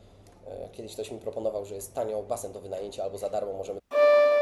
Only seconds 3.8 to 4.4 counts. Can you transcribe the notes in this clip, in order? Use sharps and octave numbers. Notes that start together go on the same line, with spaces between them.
D5